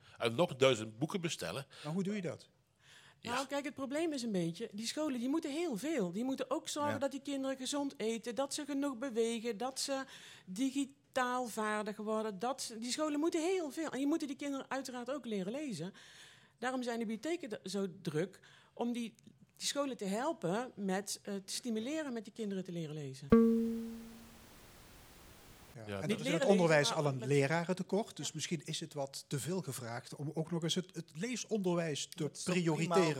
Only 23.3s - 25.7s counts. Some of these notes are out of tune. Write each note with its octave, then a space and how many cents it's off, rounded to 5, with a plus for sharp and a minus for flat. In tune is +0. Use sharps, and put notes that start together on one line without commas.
A#3 -35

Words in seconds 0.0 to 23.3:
En nog duizend boeken bestellen. Maar hoe doe je dat? Ja. Nou, kijk, het probleem is een beetje, die scholen die moeten heel veel. Die moeten ook zorgen Ja. dat die kinderen gezond eten, dat ze genoeg bewegen, dat ze digitaal vaardig worden. Dat, die scholen moeten heel veel. En je moet die kinderen uiteraard ook leren lezen. Daarom zijn de bibliotheken zo druk om die, die scholen te helpen met eh, te stimuleren met die kinderen te leren lezen.